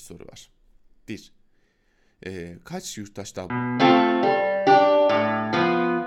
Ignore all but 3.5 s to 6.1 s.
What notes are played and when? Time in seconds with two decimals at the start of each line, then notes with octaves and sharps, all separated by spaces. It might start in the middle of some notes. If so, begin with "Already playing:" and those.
Already playing: B2
3.80 A3 C4 F4 A4
4.23 G3
4.67 D4 G4
5.09 A2
5.53 F3 B3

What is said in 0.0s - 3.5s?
soru var. Bir, e, kaç yurttaş daha